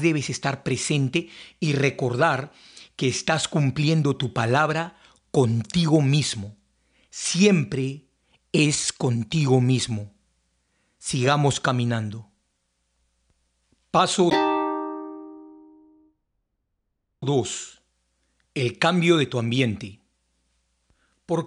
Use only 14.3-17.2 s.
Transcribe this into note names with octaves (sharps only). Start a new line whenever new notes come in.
D#4 G4 A5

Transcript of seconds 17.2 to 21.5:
2. El cambio de tu ambiente. ¿Por